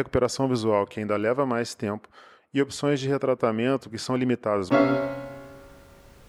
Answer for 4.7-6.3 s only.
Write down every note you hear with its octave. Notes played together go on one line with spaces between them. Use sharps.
C3 C#4 C#5 E5 F5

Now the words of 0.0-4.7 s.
recuperação visual que ainda leva mais tempo e opções de retratamento que são limitadas